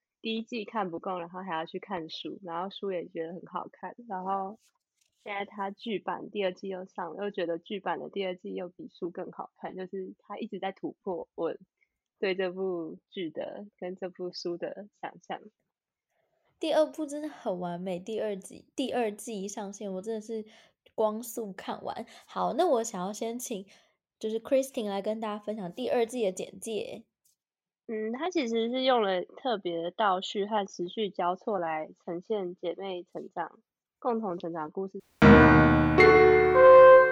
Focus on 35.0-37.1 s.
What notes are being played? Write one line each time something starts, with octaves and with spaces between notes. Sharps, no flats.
D#2 B2
F#4 A4 C7
C5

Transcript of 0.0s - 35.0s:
第一季看不够，然后还要去看书，然后书也觉得很好看，然后现在他剧版第二季又上了，又觉得剧版的第二季又比书更好看，就是他一直在突破我对这部剧的跟这部书的想象。第二部真的很完美，第二季第二季一上线，我真的是光速看完。好，那我想要先请。就是 Christine 来跟大家分享第二季的简介。嗯，它其实是用了特别的倒叙和时序交错来呈现姐妹成长、共同成长故事。